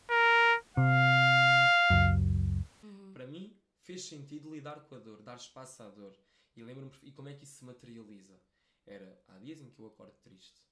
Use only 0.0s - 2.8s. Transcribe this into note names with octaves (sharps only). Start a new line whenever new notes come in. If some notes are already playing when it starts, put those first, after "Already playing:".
A#4
C3 F5
C#2 F#2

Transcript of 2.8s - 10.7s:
Para mim, fez sentido lidar com a dor, dar espaço à dor. E lembro-me, e como é que isso se materializa? Era, há dias em que eu acordo triste.